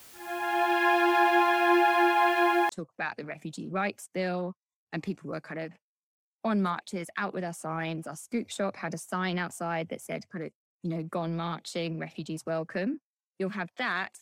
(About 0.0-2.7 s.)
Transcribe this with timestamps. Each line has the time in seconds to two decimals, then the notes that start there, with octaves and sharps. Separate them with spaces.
0.12 F4 G#5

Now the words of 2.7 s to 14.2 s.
talk about the refugee rights bill. And people were kind of on marches out with our signs. Our scoop shop had a sign outside that said, kind of, you know, gone marching, refugees welcome. You'll have that